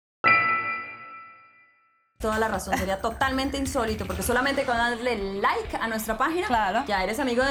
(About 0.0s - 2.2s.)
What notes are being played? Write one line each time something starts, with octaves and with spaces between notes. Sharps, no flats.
E6 B6 D7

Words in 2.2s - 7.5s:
toda la razón, sería totalmente insólito porque solamente con darle like a nuestra página, claro. ya eres amigo de